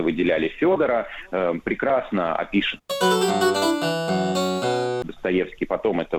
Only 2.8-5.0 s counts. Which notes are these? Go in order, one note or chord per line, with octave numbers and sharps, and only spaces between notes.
C#5
F#3 B4
A4
G4
G2
F#4
D4
E4
E3
F#2
C#4
B2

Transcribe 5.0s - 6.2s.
Достоевский потом это